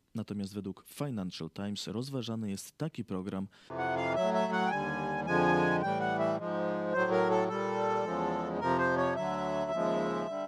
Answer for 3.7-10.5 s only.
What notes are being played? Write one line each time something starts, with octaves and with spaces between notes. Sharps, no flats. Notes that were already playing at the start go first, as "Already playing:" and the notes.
Already playing: F2 C3 E3
F#5
F5
A2 F#3 E5
E5
F#5
G5
D#2 D3 G3 G#5
F2 D3 F3 G#3 G#5
A2 E3 G3 G5
F#5
E5
G#2 F3 G#3
A2 F#3 C5
A#4
A4
A#2 G3 A4
E2 C#3 F3 G#3
F2 C3 F3 A#4
C5
C#5
D2 D3 F#3 E5
D#2 C#3 F3 G#3
D3 G3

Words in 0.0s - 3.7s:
Natomiast według Financial Times rozważany jest taki program,